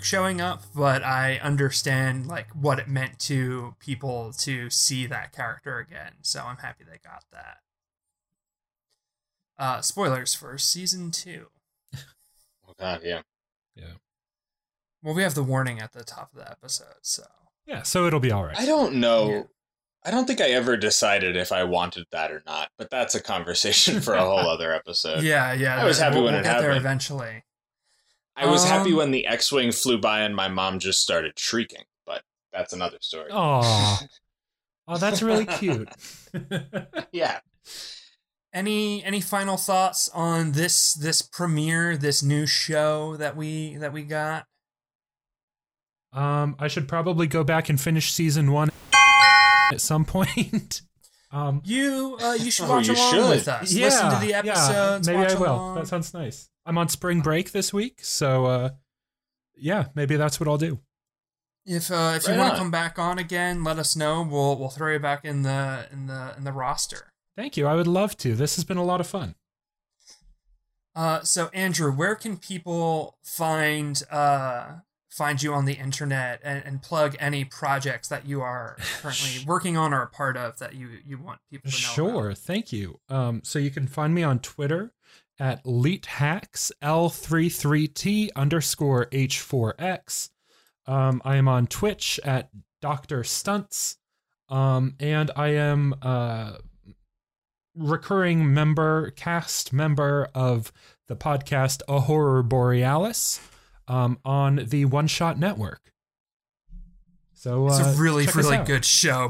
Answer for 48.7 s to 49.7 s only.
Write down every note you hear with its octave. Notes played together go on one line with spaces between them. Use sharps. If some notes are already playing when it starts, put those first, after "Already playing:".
G#5 C#6 G6 C7 D#7 G7
G#5 F#6 A#6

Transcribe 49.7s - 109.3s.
at some point. Um, You uh, you should Oh, watch you along should. with us. Listen to the yeah, episodes. maybe watch I will. along. That sounds nice. I'm on spring break this week, so uh, yeah, maybe that's what I'll do. If uh, if you want to come back on again, let us know. We'll we'll throw you back in the in the in the roster. Thank you. I would love to. This has been a lot of fun. Uh, so Andrew, where can people find uh find you on the internet and, and plug any projects that you are currently working on or a part of that you you want people to know? Sure. about? Thank you. Um, so you can find me on Twitter at leethacks L33T underscore H4X. Um, I am on Twitch at Dr. Stunts. Um, and I am a recurring member, cast member of the podcast A Horror Borealis um, on the One Shot Network. So It's uh, a really check really good show,